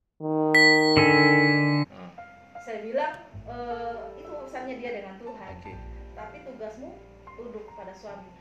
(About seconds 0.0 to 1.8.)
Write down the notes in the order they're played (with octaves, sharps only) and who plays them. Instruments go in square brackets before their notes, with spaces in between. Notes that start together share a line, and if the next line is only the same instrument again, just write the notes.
[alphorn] D#3
[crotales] B6
[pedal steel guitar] D3 A4 G#5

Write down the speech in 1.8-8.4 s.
Ah, Saya bilang "Eh, itu urusannya dia dengan Tuhan. Oke. Tapi tugasmu tunduk kepada suami.